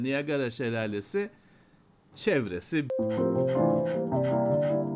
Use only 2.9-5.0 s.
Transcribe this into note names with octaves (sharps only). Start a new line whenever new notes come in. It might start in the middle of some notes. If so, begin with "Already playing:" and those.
Already playing: C5
A2
F3 C4 G4 A#4
C3 C5
E3 A3 D4 F4
E3
G3 A#3
C3 D5 E5
G3 A#3 E4
D3
G3 A#3 E4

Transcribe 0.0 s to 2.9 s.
Niagara Şelalesi çevresi